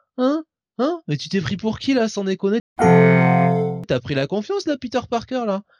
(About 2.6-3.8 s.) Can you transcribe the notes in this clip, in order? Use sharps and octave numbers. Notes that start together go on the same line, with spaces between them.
C3 F3 A4 F5 F#5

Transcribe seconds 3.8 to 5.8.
T'as pris la confiance, là, Peter Parker, là?